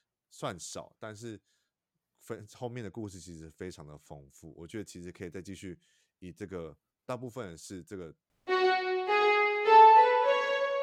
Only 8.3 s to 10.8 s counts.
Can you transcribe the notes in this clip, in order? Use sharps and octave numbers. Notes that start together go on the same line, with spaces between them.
F#4
G#4
A4
B4
C#5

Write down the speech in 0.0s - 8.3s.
算少，但是分后面的故事其实非常的丰富，我觉得其实可以再继续以这个大部分是这个